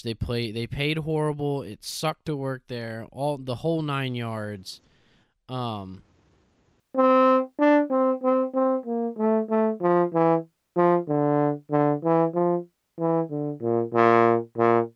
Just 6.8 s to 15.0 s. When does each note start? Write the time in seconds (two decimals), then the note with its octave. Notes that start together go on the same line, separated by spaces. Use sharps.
6.96 C4
7.59 D4
7.90 C4
8.23 C4
8.54 C4
8.86 A#3
9.18 A3
9.50 A3
9.81 F3
10.14 E3
10.76 F3
11.08 D3
11.71 D3
12.04 E3
12.35 F3
12.99 E3
13.30 D3
13.61 A#2
13.93 A#2
14.58 A#2